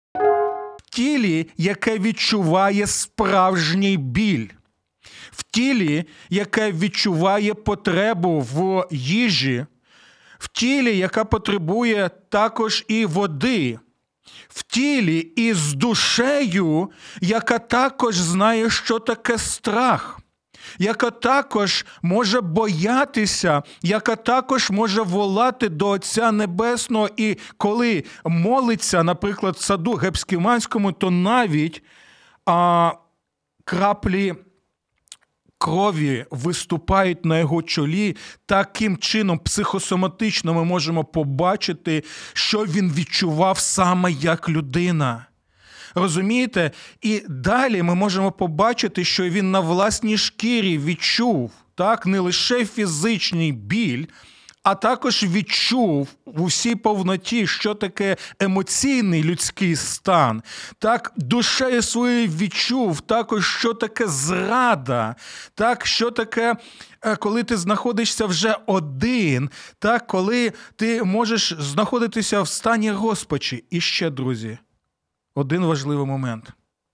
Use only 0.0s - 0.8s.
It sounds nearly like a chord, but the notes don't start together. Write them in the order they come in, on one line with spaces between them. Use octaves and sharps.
F#5 G#4 F5 C6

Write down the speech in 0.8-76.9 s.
тілі, яке відчуває справжній біль, в тілі, яке відчуває потребу в їжі, в тілі, яка потребує також і води, в тілі і з душею, яка також знає, що таке страх яка також може боятися, яка також може волати до Отця Небесного, і коли молиться, наприклад, в саду Гепскіманському, то навіть а, краплі. Крові виступають на його чолі, таким чином психосоматично ми можемо побачити, що він відчував саме як людина. Розумієте? І далі ми можемо побачити, що він на власній шкірі відчув так, не лише фізичний біль. А також відчув у всій повноті, що таке емоційний людський стан, так душею своєю відчув також, що таке зрада, так, що таке, е, коли ти знаходишся вже один, так, коли ти можеш знаходитися в стані розпачі. І ще, друзі, один важливий момент,